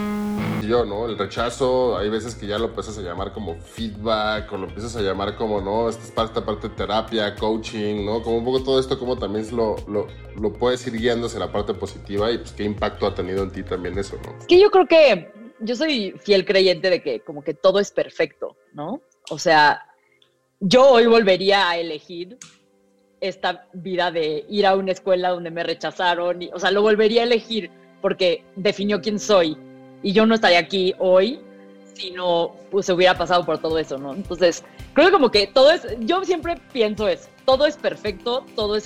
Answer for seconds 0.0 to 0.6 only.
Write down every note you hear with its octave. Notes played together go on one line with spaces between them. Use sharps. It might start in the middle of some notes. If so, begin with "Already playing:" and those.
Already playing: G#3
A2 E3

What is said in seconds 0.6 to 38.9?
y yo, ¿no? El rechazo, hay veces que ya lo empiezas a llamar como feedback, o lo empiezas a llamar como, ¿no? Esta es parte, parte de terapia, coaching, ¿no? Como un poco todo esto, como también lo, lo, lo puedes ir guiando hacia la parte positiva y pues qué impacto ha tenido en ti también eso, ¿no? Es que yo creo que yo soy fiel creyente de que como que todo es perfecto, ¿no? O sea, yo hoy volvería a elegir esta vida de ir a una escuela donde me rechazaron, y, o sea, lo volvería a elegir porque definió quién soy. Y yo no estaría aquí hoy si no pues, hubiera pasado por todo eso, ¿no? Entonces, creo que como que todo es, yo siempre pienso es, todo es perfecto, todo es